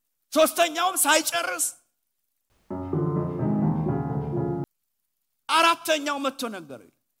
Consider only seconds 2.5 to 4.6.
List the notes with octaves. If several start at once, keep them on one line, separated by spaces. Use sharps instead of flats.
F#2
D3 F3
F2
C3 D#3 G#3
D#2
C#3 F#3
D2
C#3 F3